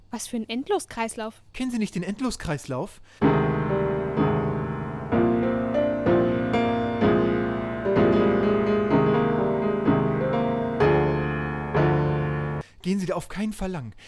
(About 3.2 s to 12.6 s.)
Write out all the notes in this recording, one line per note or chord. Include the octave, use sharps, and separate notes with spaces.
D2 C3 D#3 G#3
G3
D2 C3 D#3 G#3
C2 A#2 F3 A#3
C4
D4
C2 A#2 F3 C4
A#3
C2 A#2 F3 G#3
G3
C2 A#2 F3 G#3
G#3
G3
G#3
G#3
C2 C3 D#3 G#3
G#3
A#3
G3
G#3
C2 C3 D#3 G#3
C4
A#3
D2 D3 F3 G#4
D2 D3 F3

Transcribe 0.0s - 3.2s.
Was für ein Endloskreislauf? Kennen Sie nicht den Endloskreislauf?